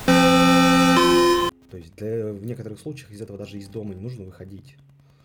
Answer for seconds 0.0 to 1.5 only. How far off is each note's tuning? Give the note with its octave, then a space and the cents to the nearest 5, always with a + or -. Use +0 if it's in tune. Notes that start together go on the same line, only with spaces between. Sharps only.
F3 +0 C4 +20 C5 -40
F4 +0 C6 -40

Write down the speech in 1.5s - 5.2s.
То есть для, в некоторых случаях из этого даже из дома не нужно выходить.